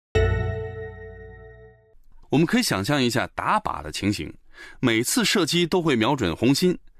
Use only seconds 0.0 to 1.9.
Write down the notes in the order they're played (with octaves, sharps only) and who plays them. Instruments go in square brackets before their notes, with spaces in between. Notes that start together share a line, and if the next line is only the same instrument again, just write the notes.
[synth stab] A#1 F#2 A4 E5 F#5 A#6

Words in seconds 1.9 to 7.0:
我们可以想象一下打靶的情形，每次射击都会瞄准红心。